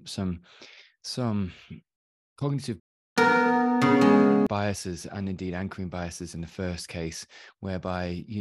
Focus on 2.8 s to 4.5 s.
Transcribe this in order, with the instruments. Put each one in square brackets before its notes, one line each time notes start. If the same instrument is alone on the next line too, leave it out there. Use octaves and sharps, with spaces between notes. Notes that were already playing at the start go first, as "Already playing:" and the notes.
[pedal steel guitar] B3 [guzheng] A#4
[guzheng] C#3
G#3